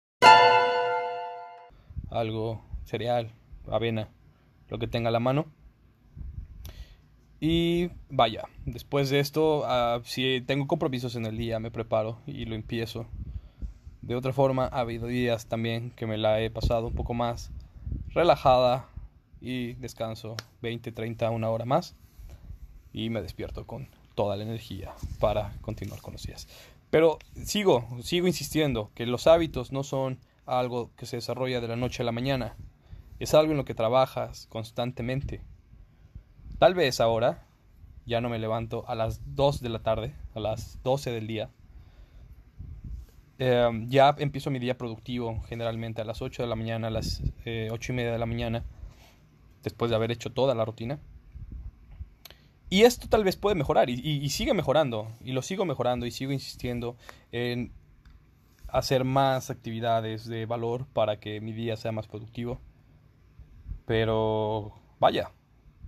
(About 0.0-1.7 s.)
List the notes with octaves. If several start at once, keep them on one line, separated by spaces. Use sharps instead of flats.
B4 F5 A5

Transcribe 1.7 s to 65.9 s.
algo, cereal, avena, lo que tenga a la mano. Y vaya, después de esto, ah, si tengo compromisos en el día, me preparo y lo empiezo. De otra forma, ha habido días también que me la he pasado un poco más relajada y descanso 20, 30, una hora más y me despierto con toda la energía para continuar con los días. Pero sigo, sigo insistiendo que los hábitos no son algo que se desarrolla de la noche a la mañana, es algo en lo que trabajas constantemente. Tal vez ahora ya no me levanto a las 2 de la tarde, a las 12 del día, Em, ya empiezo mi día productivo generalmente a las 8 de la mañana, a las eh, 8 y media de la mañana, después de haber hecho toda la rutina. Y esto tal vez puede mejorar y, sigue mejorando, y lo sigo mejorando y sigo insistiendo en hacer más actividades de valor para que mi día sea más productivo. Pero vaya,